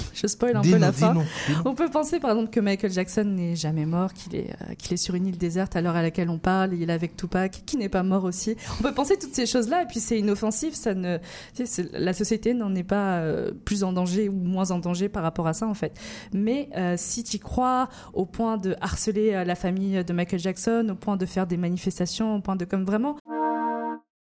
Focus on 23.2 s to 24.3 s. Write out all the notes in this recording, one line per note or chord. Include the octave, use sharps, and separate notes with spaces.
A#3 D#4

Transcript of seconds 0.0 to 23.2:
je spoil un peu la fin. On peut penser par exemple que Michael Jackson n'est jamais mort, qu'il est, euh, qu'il est sur une île déserte à l'heure à laquelle on parle, il est avec Tupac, qui n'est pas mort aussi. On peut penser toutes ces choses-là, et puis c'est inoffensif, ça ne, tu sais, c'est- la société n'en est pas euh, plus en danger ou moins en danger par rapport à ça en fait. Mais euh, si tu crois au point de harceler la famille de Michael Jackson, au point de faire des manifestations, au point de comme vraiment,